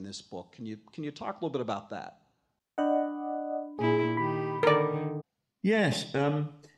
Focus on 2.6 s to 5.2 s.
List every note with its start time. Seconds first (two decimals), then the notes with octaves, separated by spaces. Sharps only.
2.78 D4 D5 D#5 F#5 B5 F#7
3.79 A#2 E4 G#4
4.17 D#3 G4 B5
4.63 D3 D#3 A4 A#4 D5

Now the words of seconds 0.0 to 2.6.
this book. Can you can you talk a little bit about that?